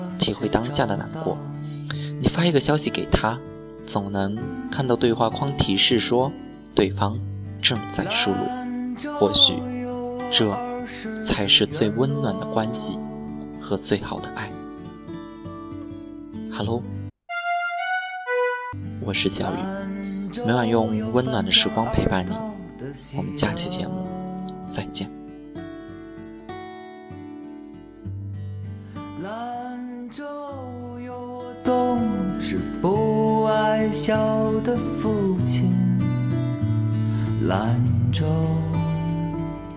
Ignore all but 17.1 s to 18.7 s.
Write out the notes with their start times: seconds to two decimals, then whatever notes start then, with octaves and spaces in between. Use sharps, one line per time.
17.29 F5
17.78 F#5
18.26 B4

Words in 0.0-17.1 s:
体会当下的难过。你发一个消息给他，总能看到对话框提示说。对方正在输入，或许这才是最温暖的关系和最好的爱。Hello，